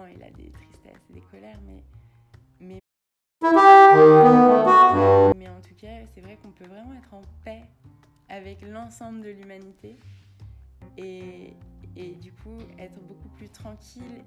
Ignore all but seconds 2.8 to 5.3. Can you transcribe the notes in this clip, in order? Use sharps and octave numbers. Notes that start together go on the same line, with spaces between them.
E4
G4
D#3
B3
A3
F#4
G2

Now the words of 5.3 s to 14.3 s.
mais en tout cas c'est vrai qu'on peut vraiment être en paix avec l'ensemble de l'humanité et, et, du coup être beaucoup plus tranquille